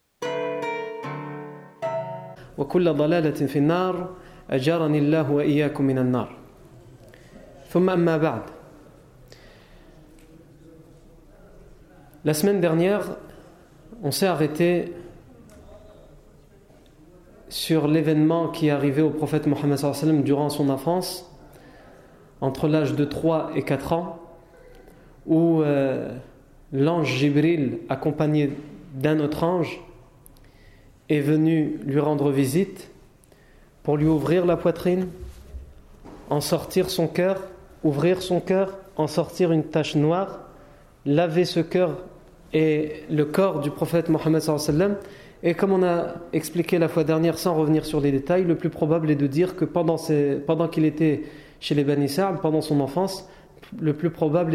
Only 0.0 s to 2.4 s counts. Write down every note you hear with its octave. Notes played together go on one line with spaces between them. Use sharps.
D3 F#3 A3 C4 B4
A#4
D3 F#3 A3 C4
C3 D#3 F#3 E5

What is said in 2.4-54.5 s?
وكل ضلالة في النار أجرني الله وإياكم من النار ثم أما بعد La semaine dernière, on s'est arrêté sur l'événement qui est arrivé au prophète Mohammed sallam durant son enfance, entre l'âge de 3 et 4 ans, où euh, l'ange Jibril, accompagné d'un autre ange, est venu lui rendre visite pour lui ouvrir la poitrine, en sortir son cœur, ouvrir son cœur, en sortir une tache noire, laver ce cœur et le corps du prophète Mohammed. Et comme on a expliqué la fois dernière sans revenir sur les détails, le plus probable est de dire que pendant, pendant qu'il était chez les Bani pendant son enfance, le plus probable